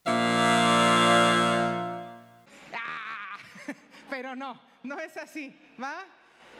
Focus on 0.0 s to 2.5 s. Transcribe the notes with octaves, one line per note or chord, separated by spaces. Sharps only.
A#2 F3 D4 E5 F5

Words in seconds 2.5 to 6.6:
¡Ah! Pero no, no es así, ¿va?